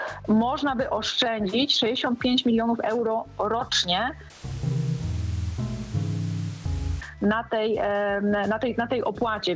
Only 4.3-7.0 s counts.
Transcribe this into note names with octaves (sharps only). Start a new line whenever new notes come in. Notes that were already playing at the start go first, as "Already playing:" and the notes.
G1 C2
C3 D#3 E3
B1 E2 G#2
A1 B2 G#3 A3
G#2 C#3 E3
F1 A#1 E2 C#3